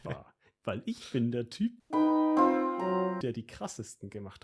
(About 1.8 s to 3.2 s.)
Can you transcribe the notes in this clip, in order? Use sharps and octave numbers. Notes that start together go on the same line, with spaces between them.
D#4 B4 G5
C4 F4
F#3 A#5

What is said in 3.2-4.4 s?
der die krassesten gemacht